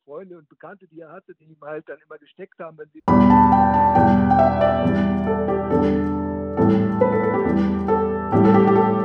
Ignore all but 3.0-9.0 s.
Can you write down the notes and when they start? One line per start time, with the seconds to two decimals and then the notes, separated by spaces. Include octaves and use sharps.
3.08 E2 B2 G3 B5
3.30 A5
3.52 G5
3.74 A5
3.95 E2 B2 G3 G5
4.30 G5
4.39 E5
4.61 D5
4.82 E2 E3 G3
5.27 A4
5.48 G4
5.70 E2 D3 G3 A4
6.57 A2 E3 G3 A4
7.01 B4
7.12 A4
7.23 A4
7.34 G4
7.45 E2 E3 G3
7.88 A4
8.32 A2 E3 G3 G4
8.45 A4
8.54 G4
8.67 G4
8.75 A4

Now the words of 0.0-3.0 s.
Freunde und Bekannte, die er hatte, die ihm halt dann immer gesteckt haben, wenn sie